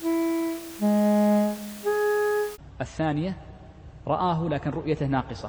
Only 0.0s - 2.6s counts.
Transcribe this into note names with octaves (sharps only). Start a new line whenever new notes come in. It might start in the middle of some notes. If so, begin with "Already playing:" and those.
E4
G#3
G#4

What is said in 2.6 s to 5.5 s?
الثانية رآه لكن رؤيته ناقصة.